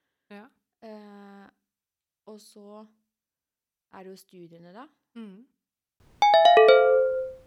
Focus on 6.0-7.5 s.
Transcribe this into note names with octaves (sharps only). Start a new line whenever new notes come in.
G#5
E5
F5
A4
C5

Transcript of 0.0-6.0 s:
ja. Eh, og så er det jo studiene, da. Mm.